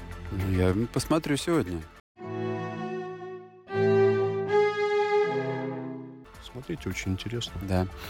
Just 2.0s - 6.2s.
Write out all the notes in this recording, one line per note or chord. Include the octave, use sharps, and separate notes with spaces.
A2 E3 F#4
A2 E3 G4
G#4
C3 E3